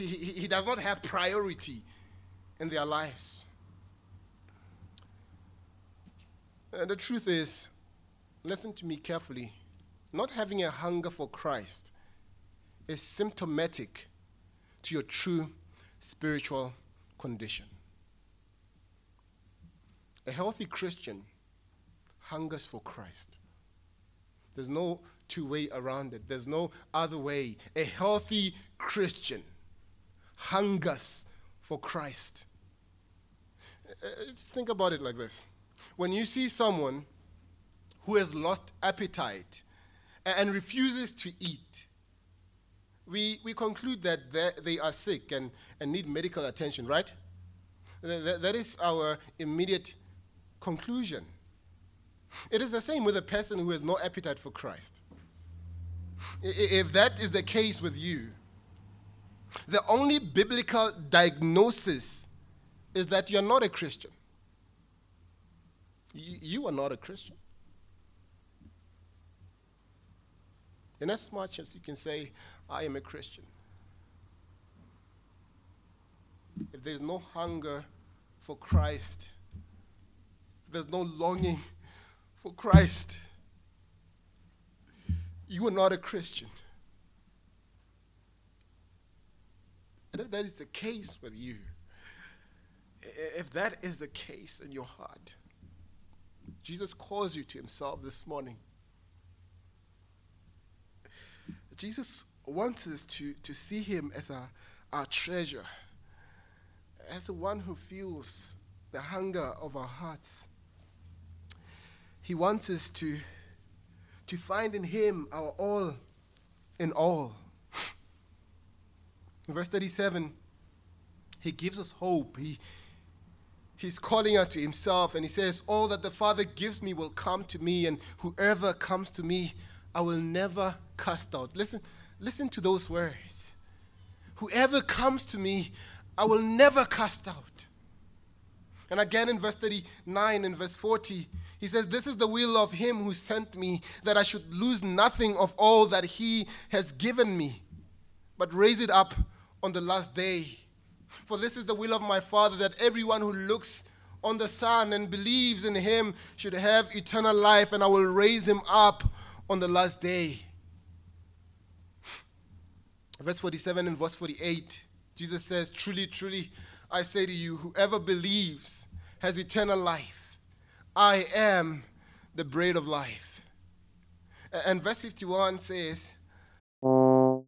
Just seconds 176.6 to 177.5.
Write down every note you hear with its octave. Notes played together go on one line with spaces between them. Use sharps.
C3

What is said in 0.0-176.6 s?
he, he does not have priority in their lives. And the truth is, listen to me carefully, not having a hunger for Christ is symptomatic to your true spiritual condition. A healthy Christian hungers for Christ. There's no two way around it. There's no other way. A healthy Christian hungers for Christ. Uh, uh, just think about it like this. When you see someone who has lost appetite and refuses to eat, we, we conclude that they are sick and, and need medical attention, right? That is our immediate conclusion. It is the same with a person who has no appetite for Christ. if that is the case with you, the only biblical diagnosis is that you're not a Christian. You, are not a Christian. In as much as you can say, I am a Christian. If there's no hunger for Christ, there's no longing for Christ, you are not a Christian. And if that is the case with you, if that is the case in your heart, Jesus calls you to himself this morning. Jesus wants us to, to see him as a, our treasure, as the one who feels the hunger of our hearts. He wants us to, to find in him our all in all. In verse 37, he gives us hope. He, he's calling us to himself, and he says, All that the Father gives me will come to me, and whoever comes to me, I will never cast out. Listen, listen to those words. Whoever comes to me, I will never cast out. And again in verse 39 and verse 40, he says, This is the will of him who sent me, that I should lose nothing of all that he has given me, but raise it up on the last day. For this is the will of my Father, that everyone who looks on the Son and believes in him should have eternal life, and I will raise him up on the last day. Verse 47 and verse 48, Jesus says, Truly, truly, I say to you, whoever believes has eternal life. I am the bread of life. And verse 51 says,